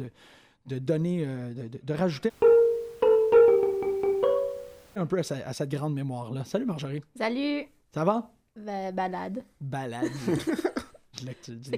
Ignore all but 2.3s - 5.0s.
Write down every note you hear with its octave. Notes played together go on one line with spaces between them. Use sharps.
G#4 A#4
A4 B4
G#4 A#4
G4
G4
G4
G4
B4 C#5